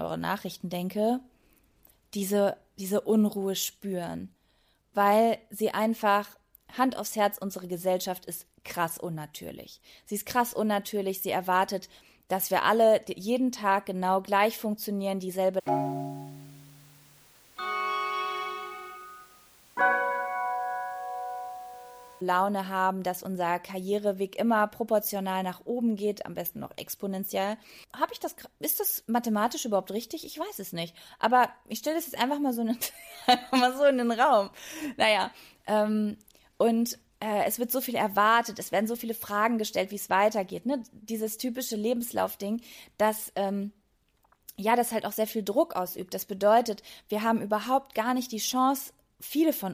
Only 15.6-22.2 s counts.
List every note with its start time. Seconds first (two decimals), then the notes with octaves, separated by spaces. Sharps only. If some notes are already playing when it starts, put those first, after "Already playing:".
15.66 D3 C#4 F#4 D#5 F5 G#5
17.59 G#3 F#4 C#6 D#6 F#6
19.77 B4 C#5 F#5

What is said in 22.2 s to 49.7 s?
Laune haben, dass unser Karriereweg immer proportional nach oben geht, am besten noch exponentiell. Habe ich das, ist das mathematisch überhaupt richtig? Ich weiß es nicht. Aber ich stelle das jetzt einfach mal so, in, einfach mal so in den Raum. Naja, ähm, und äh, es wird so viel erwartet, es werden so viele Fragen gestellt, wie es weitergeht. Ne? Dieses typische Lebenslaufding, dass ähm, ja, das halt auch sehr viel Druck ausübt. Das bedeutet, wir haben überhaupt gar nicht die Chance, viele von